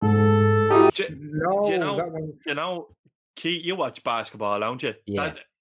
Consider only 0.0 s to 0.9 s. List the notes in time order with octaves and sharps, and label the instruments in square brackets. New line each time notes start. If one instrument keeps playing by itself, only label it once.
[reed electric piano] G#2 [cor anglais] A4
[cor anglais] D#4 [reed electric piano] E4 F#4 G4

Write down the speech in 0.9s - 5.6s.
Do, No, do you know? that one. You know, Keith, you watch basketball, don't you? Yeah. That-